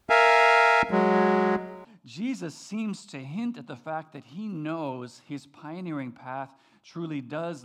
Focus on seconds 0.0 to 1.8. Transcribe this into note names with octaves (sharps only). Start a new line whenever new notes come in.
A#4 E5 F5 G#5
F#3 G#3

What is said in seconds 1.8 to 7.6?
Jesus seems to hint at the fact that he knows his pioneering path truly does